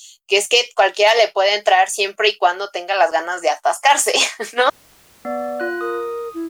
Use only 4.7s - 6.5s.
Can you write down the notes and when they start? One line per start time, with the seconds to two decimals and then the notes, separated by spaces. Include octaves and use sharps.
5.25 B3 D5
5.60 F4 F#6
5.81 A#4 D#6
6.34 E4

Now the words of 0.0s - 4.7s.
que es que cualquiera le puede entrar siempre y cuando tenga las ganas de atascarse, ¿no?